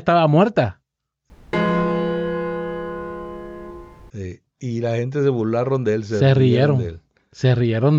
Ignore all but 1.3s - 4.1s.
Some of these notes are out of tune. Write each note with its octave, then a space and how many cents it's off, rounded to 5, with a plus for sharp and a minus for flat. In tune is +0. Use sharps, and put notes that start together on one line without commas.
F3 +0 G#3 +0 B4 +0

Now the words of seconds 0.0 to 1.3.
estaba muerta.